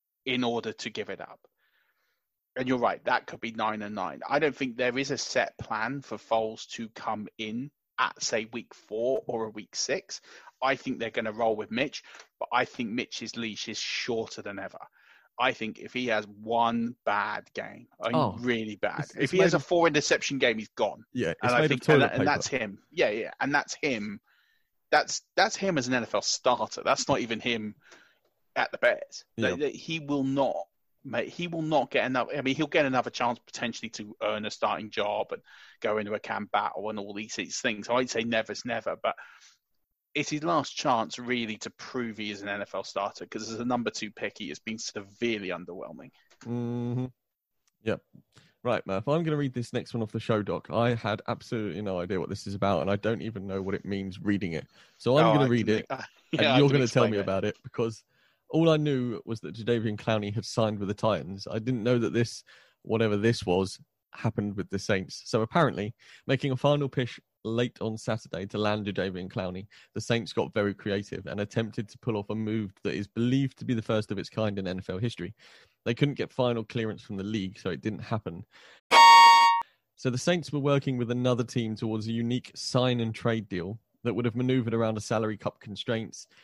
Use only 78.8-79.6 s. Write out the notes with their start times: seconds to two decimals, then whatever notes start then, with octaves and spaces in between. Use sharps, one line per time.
78.91 A#5 C#6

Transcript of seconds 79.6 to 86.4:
So the Saints were working with another team towards a unique sign and trade deal that would have maneuvered around a salary cap constraints